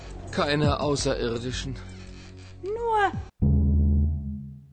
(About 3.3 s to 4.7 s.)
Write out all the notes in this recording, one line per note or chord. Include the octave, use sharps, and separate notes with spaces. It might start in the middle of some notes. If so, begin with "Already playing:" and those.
D#2 C#3 G#3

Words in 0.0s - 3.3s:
Keine Außerirdischen. Nur